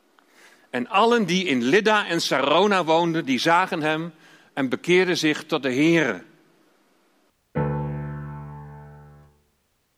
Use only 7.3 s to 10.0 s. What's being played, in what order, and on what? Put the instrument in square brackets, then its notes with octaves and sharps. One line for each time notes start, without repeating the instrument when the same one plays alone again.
[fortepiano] D2 A3 B4